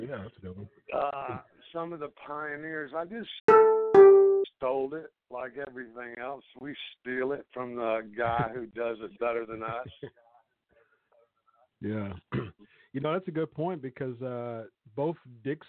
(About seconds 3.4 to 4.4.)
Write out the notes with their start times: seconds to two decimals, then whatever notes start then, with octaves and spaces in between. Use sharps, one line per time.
3.48 A4
3.95 G4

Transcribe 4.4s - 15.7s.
stole it like everything else. We steal it from the guy who does it better than us. Yeah. you know, that's a good point because uh, both Dick